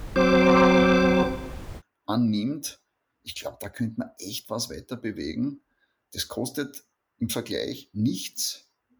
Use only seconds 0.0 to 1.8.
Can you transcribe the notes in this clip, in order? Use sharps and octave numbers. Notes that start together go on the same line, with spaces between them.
F#3 C4 C5 D6